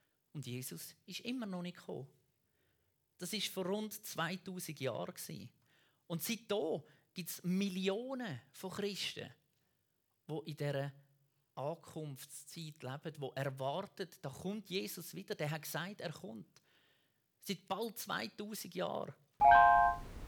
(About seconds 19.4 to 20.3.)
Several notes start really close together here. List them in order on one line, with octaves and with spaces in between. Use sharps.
G#5 F5 A#5 G6 C6